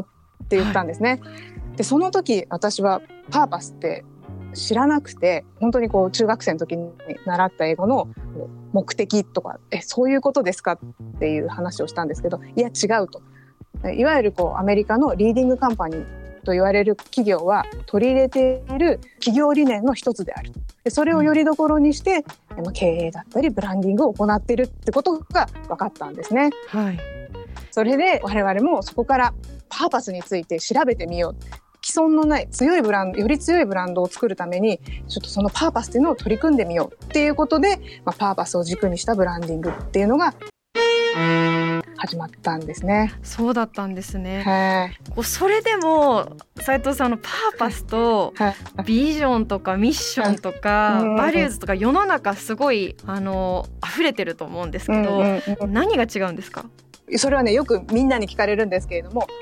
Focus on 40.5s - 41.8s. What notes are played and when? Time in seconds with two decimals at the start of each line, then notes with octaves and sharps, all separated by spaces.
40.74 A#4
41.16 E3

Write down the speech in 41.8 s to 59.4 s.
始まったんですね。そうだったんですね。それでも斉藤さんのパーパスとビジョンとかミッションとかバリューズとか世の中すごいあの溢れてると思うんですけど、何が違うんですか？それはね、よくみんなに聞かれるんですけれども、